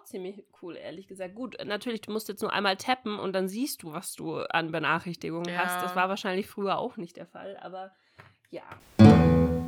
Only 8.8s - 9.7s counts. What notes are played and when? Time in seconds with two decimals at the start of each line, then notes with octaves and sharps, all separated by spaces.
8.99 A2
9.04 D3
9.10 E2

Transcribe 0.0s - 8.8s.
ziemlich cool, ehrlich gesagt. Gut, natürlich, du musst jetzt nur einmal tappen und dann siehst du, was du an Benachrichtigungen Ja. hast. Das war wahrscheinlich früher auch nicht der Fall, aber ja,